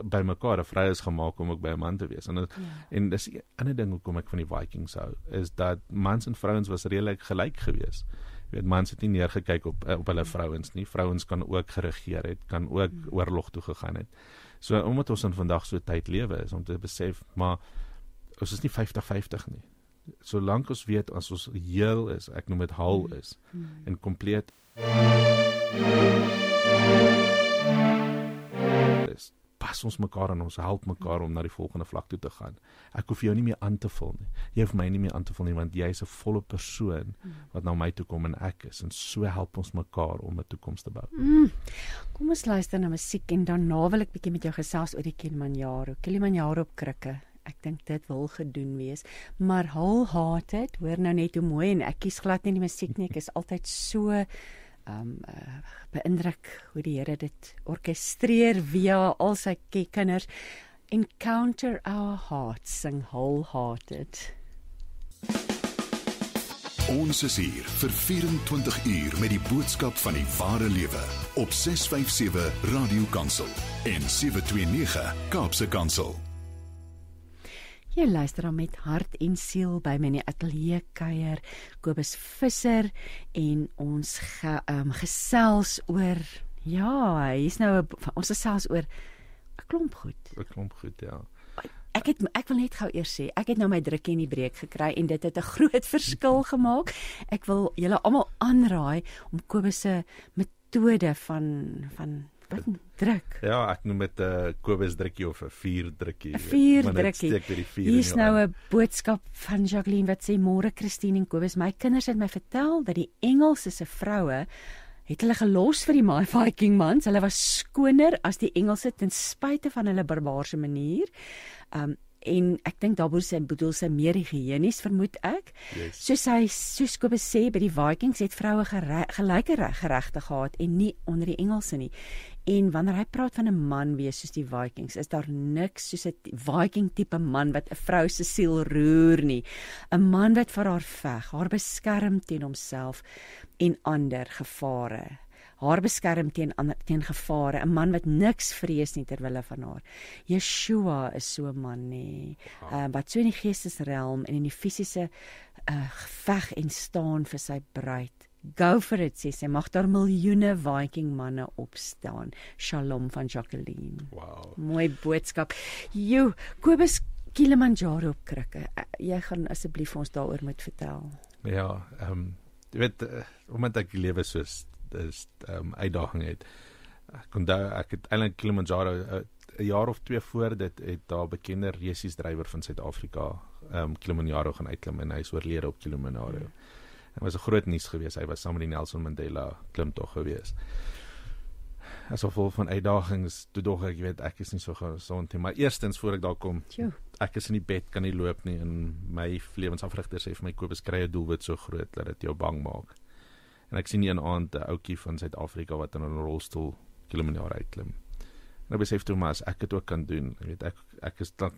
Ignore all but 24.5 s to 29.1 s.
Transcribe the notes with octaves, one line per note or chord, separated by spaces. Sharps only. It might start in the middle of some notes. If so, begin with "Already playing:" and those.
A#2 A3 D5
A2 G3 A#3 D#5
D5
A2 G3 A#3
D3 A3
C3 G3 A#3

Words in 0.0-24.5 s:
by mekaar, 'n vrou is gemaak om ook by 'n man te wees. En Ja. En dis 'n ander ding hoekom ek van die Vikings hou, is dat mans en vrouens was redelik gelyk geweest. Jy weet mans het nie neergekyk op eh, op hulle vrouens nie. Vrouens kan ook geregeer het, kan ook Mm. oorlog toe gegaan het. So omdat ons in vandag so tyd lewe is om te besef, maar ons is nie 50-50 nie. Solank ons weet as ons heel is, ek noem dit hal Mm. is en kompleet